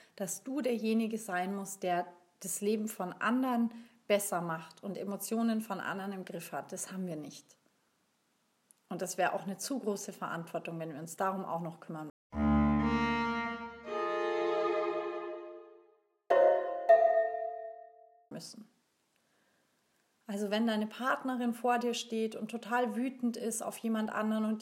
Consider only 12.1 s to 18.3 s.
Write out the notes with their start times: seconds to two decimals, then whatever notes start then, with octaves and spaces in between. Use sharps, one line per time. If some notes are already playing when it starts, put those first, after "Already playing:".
12.34 D2
12.81 A#3
13.86 F4 G#4 A4 D#5
16.30 E4 F#4 C5 C#5 D#5 F5
16.89 A4 E5 F5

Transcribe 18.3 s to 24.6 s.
müssen. Also wenn deine Partnerin vor dir steht und total wütend ist auf jemand anderen und